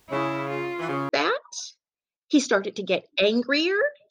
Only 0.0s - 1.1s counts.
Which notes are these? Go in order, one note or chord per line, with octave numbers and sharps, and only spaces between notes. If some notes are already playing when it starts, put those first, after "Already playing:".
C#3 E4
F4
E3
C#3